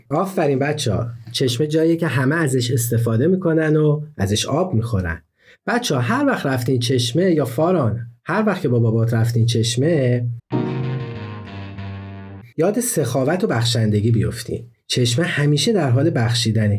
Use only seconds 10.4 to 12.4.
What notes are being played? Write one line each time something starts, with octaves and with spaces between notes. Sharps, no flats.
B2 D#3 F#3 A#3 D#4
C3
C3
A#2
G#2
G2
G2